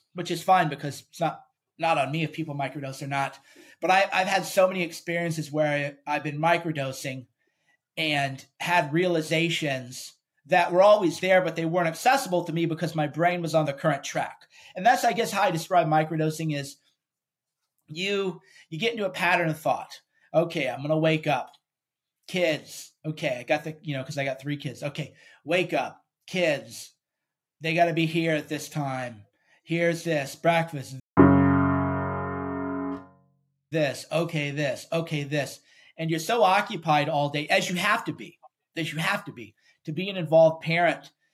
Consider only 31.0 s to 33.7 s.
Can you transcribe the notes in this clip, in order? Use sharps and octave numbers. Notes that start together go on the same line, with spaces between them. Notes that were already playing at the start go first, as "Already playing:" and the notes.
F#2 C#3